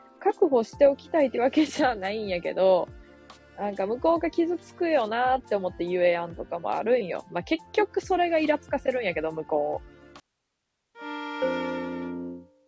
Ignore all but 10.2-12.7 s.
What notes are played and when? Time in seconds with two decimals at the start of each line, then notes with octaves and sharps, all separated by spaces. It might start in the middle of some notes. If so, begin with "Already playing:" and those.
10.98 D4 A#4
11.42 F2 C5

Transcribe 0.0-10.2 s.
確保しておきたいってわけじゃないんやけど、なんか向こうが傷つくよなって思って言えやんとかもあるんよ。まあ、結局それがイラつかせるんやけど、向こ